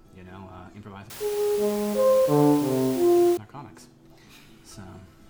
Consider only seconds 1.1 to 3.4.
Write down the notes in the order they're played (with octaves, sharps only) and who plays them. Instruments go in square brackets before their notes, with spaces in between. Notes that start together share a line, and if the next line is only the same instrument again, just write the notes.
[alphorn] G#4
G#3
C5
D3
C3
F4